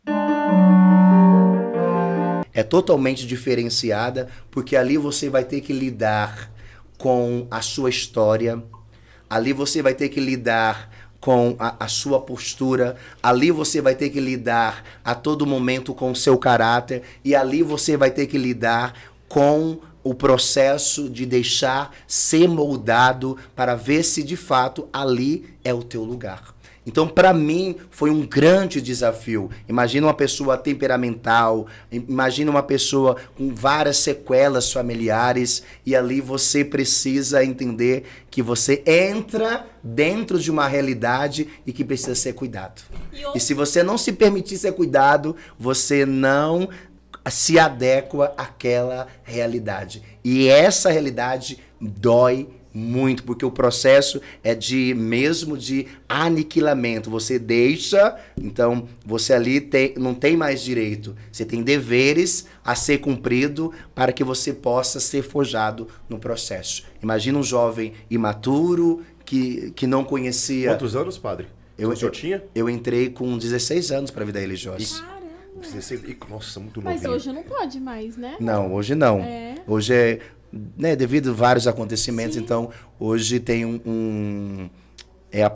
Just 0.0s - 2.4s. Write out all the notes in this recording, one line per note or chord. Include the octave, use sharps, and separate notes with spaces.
G#3 D4
D4
F#3 D4
D4
D4
G4
A#3
A#3
F3 A#3
G4
D4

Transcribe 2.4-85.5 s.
é totalmente diferenciada porque ali você vai ter que lidar com a sua história ali você vai ter que lidar com a, a sua postura, ali você vai ter que lidar a todo momento com o seu caráter, e ali você vai ter que lidar com o processo de deixar ser moldado para ver se de fato ali é o teu lugar. Então, para mim, foi um grande desafio. Imagina uma pessoa temperamental, im- imagina uma pessoa com várias sequelas familiares, e ali você precisa entender que você entra dentro de uma realidade e que precisa ser cuidado. E se você não se permitir ser cuidado, você não se adequa àquela realidade. E essa realidade dói muito, porque o processo é de mesmo de aniquilamento. Você deixa, então você ali tem, não tem mais direito. Você tem deveres a ser cumprido para que você possa ser forjado no processo. Imagina um jovem imaturo que, que não conhecia. Quantos anos, padre? Eu, eu, tinha? eu entrei com 16 anos para a vida religiosa. Caramba. 16. Ih, Nossa, muito Mas novinho. hoje não pode mais, né? Não, hoje não. É. Hoje é, né, devido a vários acontecimentos, Sim. então hoje tem um, um- é,